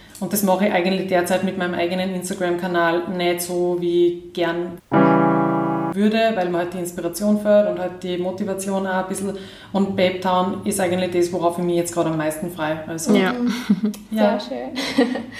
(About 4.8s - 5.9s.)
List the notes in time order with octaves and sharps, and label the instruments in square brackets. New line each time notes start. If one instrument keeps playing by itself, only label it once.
[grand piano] C#3 E3 G3 C#4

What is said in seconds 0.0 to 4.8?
Und das mache ich eigentlich derzeit mit meinem eigenen Instagram-Kanal nicht so, wie ich gern